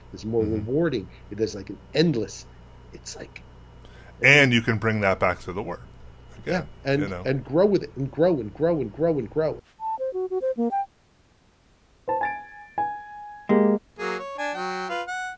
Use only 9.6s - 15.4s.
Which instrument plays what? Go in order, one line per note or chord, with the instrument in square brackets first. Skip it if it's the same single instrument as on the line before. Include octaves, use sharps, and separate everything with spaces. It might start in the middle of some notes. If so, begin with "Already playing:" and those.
[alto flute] A5
C5
F#4
F#4
C5
A#3
G5
[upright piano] C5 A5
G#5 A6 D7
G#5
[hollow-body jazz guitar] G#3 [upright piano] A#3 G4
[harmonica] F#3 A#3 G#4
C#5
D4 G#5
F#3 G5
F4 B4
F#5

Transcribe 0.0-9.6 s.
There's more Mhm. rewarding. There's like an endless. It's like And you can bring that back to the work. yeah, and you know. and grow with it, and grow and grow and grow and grow.